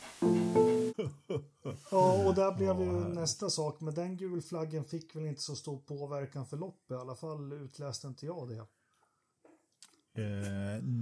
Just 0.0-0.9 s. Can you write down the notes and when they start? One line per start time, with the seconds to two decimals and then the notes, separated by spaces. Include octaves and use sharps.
0.22 A2 F3
0.55 B2 A4